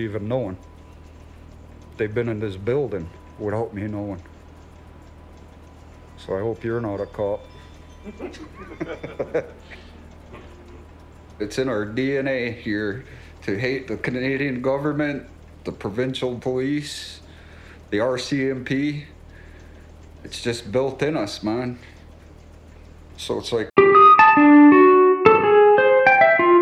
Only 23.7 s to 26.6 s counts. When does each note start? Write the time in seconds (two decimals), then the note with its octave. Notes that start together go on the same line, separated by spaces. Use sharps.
23.78 G4
23.95 D#6
24.19 A5
24.37 D4
24.72 F#4
25.26 A4
25.44 G#4
25.78 C5
26.07 G5
26.21 E5
26.39 F4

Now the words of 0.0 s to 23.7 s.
even knowing. They've been in this building without me knowing. So I hope you're not a cop. it's in our DNA here to hate the Canadian government, the provincial police, the RCMP. It's just built in us, man. So it's like